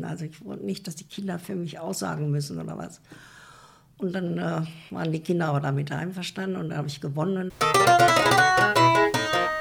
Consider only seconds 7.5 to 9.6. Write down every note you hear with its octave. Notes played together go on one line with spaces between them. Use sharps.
D#3 A4
G4
G3 A#3
F4
D3 F4
E4
F3 D#4
G#3 E4
G4
D3 F#4
F3
G#3
B2 E4
G#3
A2 D#4
F3 A#3